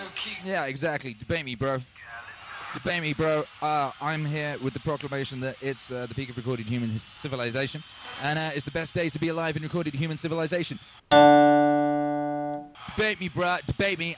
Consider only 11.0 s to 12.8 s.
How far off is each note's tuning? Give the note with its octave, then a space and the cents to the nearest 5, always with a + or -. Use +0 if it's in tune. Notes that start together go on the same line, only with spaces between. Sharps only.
D3 +0 A5 +0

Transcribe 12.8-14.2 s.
Debate me, bro. Debate me.